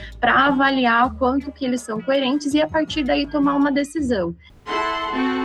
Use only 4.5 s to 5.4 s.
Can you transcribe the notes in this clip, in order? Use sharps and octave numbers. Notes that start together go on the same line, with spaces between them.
E4 A4 F#5 C6
C4 F#4 A4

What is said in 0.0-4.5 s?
para avaliar o quanto que eles são coerentes e a partir daí tomar uma decisão.